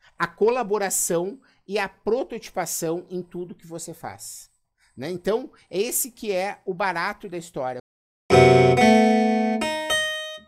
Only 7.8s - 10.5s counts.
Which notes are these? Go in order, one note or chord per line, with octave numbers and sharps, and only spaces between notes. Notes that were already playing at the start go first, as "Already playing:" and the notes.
F#2 C3 B3
A3 B3
D#4
D#5